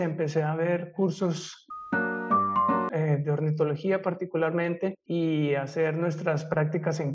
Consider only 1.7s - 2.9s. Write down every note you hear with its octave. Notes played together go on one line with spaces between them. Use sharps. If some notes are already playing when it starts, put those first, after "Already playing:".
Already playing: D#6
F#3 A#3 D4 F#6
G2 D6
C6
F#3 A#3 D4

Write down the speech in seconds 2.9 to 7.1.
eh, de ornitología particularmente y hacer nuestras prácticas en